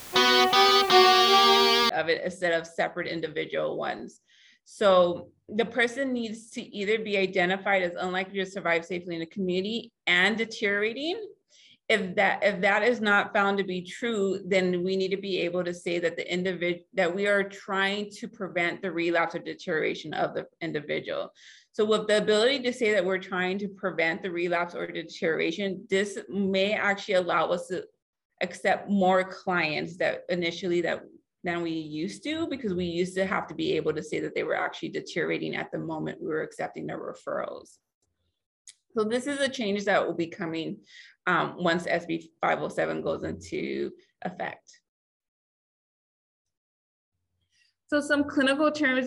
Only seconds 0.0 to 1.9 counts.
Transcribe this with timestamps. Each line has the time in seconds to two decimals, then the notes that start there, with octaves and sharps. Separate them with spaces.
0.15 B3 F#4
0.53 B3 G4
0.90 A#3 F#4
1.28 G4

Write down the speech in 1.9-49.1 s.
of it instead of separate individual ones. So the person needs to either be identified as unlikely to survive safely in the community and deteriorating if that if that is not found to be true then we need to be able to say that the individual that we are trying to prevent the relapse or deterioration of the individual. So with the ability to say that we're trying to prevent the relapse or deterioration this may actually allow us to accept more clients that initially that than we used to because we used to have to be able to say that they were actually deteriorating at the moment we were accepting their referrals so this is a change that will be coming um, once SB 507 goes into effect. So some clinical terms